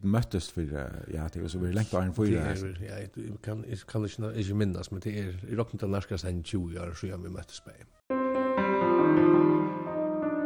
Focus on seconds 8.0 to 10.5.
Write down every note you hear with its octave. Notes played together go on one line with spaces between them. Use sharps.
C4
C4
G3
F3
D#3
F3
G3
D#4
D4